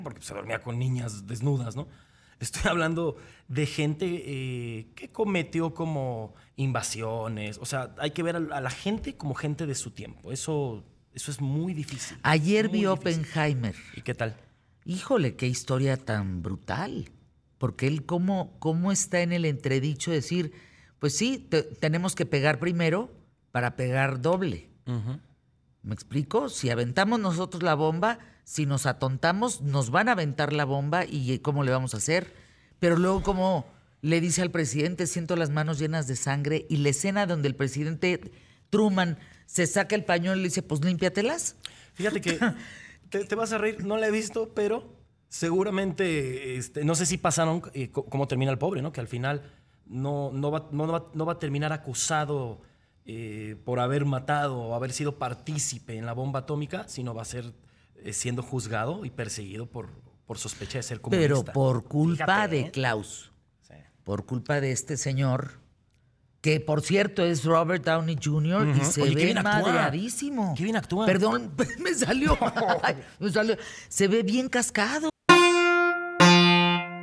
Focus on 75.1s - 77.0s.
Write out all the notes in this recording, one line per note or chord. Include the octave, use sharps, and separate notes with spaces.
F4
F3